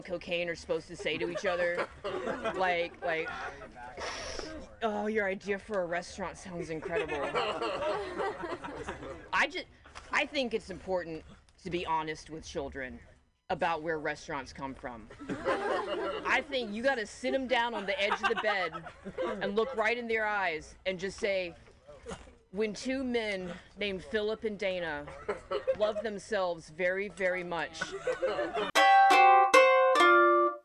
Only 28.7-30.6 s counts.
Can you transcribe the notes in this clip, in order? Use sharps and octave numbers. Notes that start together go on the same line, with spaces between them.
C#5 E5 G5
F#4 G4 C5
C5 F#5 C#6
F4 D5